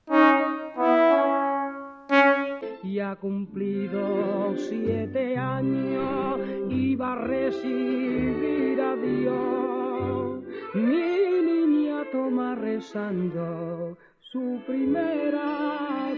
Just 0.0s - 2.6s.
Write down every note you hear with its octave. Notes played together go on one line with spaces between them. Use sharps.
C#4 D#4
B3 E4
C#4
C#4